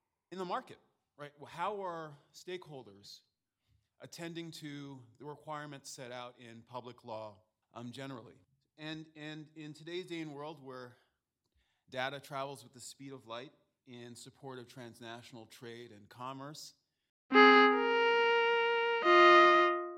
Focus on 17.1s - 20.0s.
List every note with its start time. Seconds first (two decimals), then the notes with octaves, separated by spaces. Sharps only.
17.32 C4 G#4
17.76 A#4
19.04 F4 D#5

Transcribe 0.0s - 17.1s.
in the market, right? How are stakeholders attending to the requirements set out in public law um, generally? And, and in today's day and world where data travels with the speed of light in support of transnational trade and commerce,